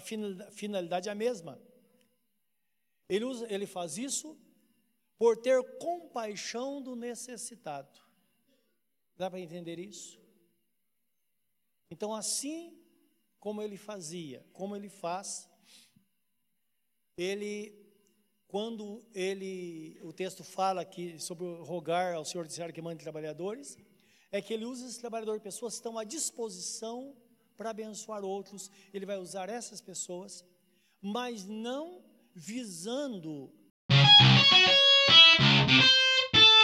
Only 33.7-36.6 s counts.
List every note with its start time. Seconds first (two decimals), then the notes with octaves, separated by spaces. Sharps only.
33.90 C#3
34.04 G#5
34.20 C2
34.36 C#5
34.52 F#4
34.67 C#5
35.09 E4
35.40 C#2
35.68 C3
35.80 C5
36.34 A4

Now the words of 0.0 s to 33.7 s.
finalidade é a mesma. Ele, usa, ele faz isso por ter compaixão do necessitado. Dá para entender isso? Então, assim como ele fazia, como ele faz, ele, quando ele, o texto fala aqui sobre rogar ao Senhor de que mande trabalhadores, é que ele usa esses trabalhadores, pessoas que estão à disposição para abençoar outros, ele vai usar essas pessoas, mas não visando